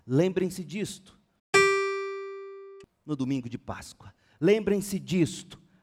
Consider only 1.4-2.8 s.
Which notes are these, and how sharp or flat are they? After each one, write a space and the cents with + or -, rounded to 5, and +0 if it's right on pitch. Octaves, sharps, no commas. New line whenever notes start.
G4 +0